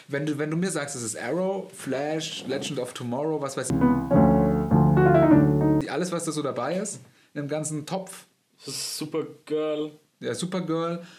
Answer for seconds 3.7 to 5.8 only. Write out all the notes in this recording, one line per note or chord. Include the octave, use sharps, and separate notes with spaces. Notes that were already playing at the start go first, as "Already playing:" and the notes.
Already playing: C#2 C3 E3
B3
D2 D3 F3 C#4
D2 D3 F3
F#4
F4
E4
D#4
D2 D3 F#3 D4
D#4